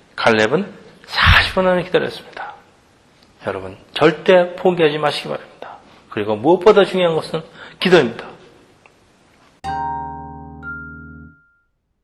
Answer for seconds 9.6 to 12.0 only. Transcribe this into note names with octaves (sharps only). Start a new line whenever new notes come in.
D#2 C#3 G5 A#5 C6 G6
F6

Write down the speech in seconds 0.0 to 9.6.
갈렙은 40년을 기다렸습니다. 여러분, 절대 포기하지 마시기 바랍니다. 그리고 무엇보다 중요한 것은 기도입니다.